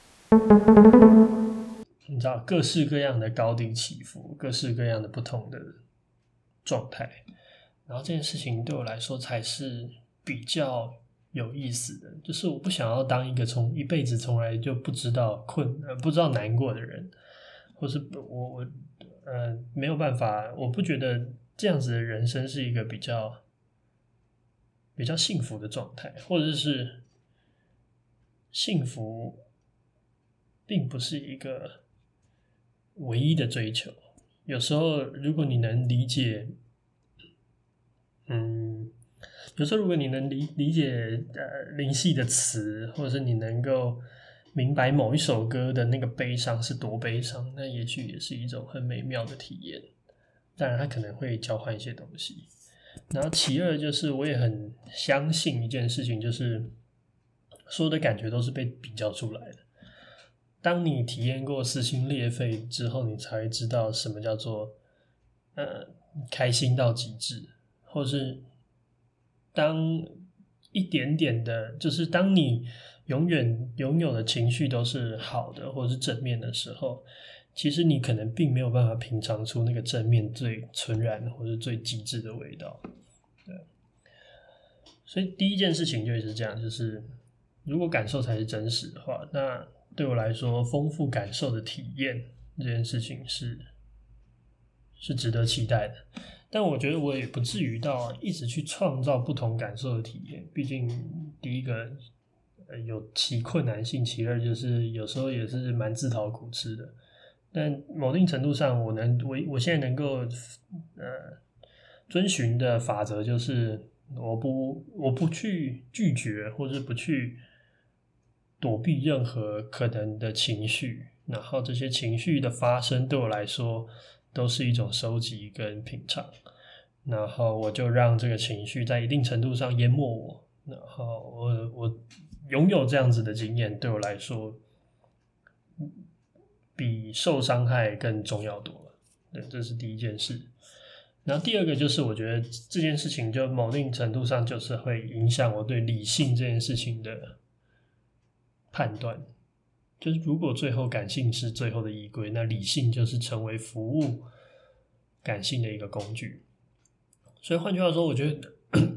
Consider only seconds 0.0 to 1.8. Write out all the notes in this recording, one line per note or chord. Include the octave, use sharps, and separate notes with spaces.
A3
G#3
A3
G#3
A3
B3
A3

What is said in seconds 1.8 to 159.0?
你知道各式各样的高低起伏，各式各样的不同的状态，然后这件事情对我来说才是比较有意思的。就是我不想要当一个从一辈子从来就不知道困呃不知道难过的人，或是我我呃没有办法，我不觉得这样子的人生是一个比较比较幸福的状态，或者是幸福并不是一个。唯一的追求，有时候如果你能理解，嗯，有时候如果你能理理解呃林夕的词，或者是你能够明白某一首歌的那个悲伤是多悲伤，那也许也是一种很美妙的体验。当然，它可能会交换一些东西。然后其二就是，我也很相信一件事情，就是所有的感觉都是被比较出来的。当你体验过撕心裂肺之后，你才会知道什么叫做呃开心到极致，或是当一点点的，就是当你永远拥有的情绪都是好的或是正面的时候，其实你可能并没有办法品尝出那个正面最纯然或是最极致的味道。对，所以第一件事情就是这样，就是如果感受才是真实的话，那。对我来说，丰富感受的体验这件事情是是值得期待的，但我觉得我也不至于到一直去创造不同感受的体验。毕竟，第一个有其困难性，其二就是有时候也是蛮自讨苦吃的。但某定程度上，我能我我现在能够呃遵循的法则就是，我不我不去拒绝，或是不去躲避任何可能的情绪，然后这些情绪的发生对我来说都是一种收集跟品尝，然后我就让这个情绪在一定程度上淹没我，然后我我拥有这样子的经验对我来说，比受伤害更重要多了。对，这是第一件事。然后第二个就是，我觉得这件事情就某定程度上就是会影响我对理性这件事情的判断。就是如果最后感性是最后的依归，那理性就是成为服务感性的一个工具。所以换句话说，我觉得